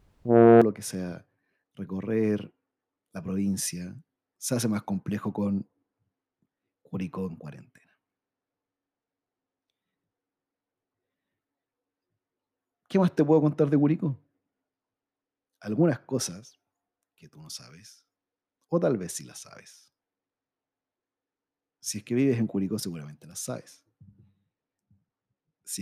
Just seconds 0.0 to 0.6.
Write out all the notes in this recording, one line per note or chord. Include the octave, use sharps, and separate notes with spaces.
A#2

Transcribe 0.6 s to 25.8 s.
lo que sea recorrer la provincia se hace más complejo con Curicó en cuarentena. ¿Qué más te puedo contar de Curicó? Algunas cosas que tú no sabes, o tal vez sí las sabes. Si es que vives en Curicó, seguramente las sabes. Si